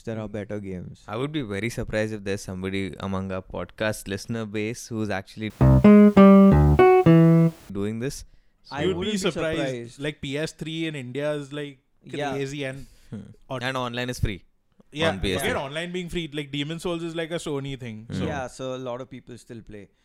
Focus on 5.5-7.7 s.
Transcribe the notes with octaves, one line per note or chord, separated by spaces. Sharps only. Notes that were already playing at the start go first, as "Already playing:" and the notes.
C2
G#3
G3
D2
F#4
E3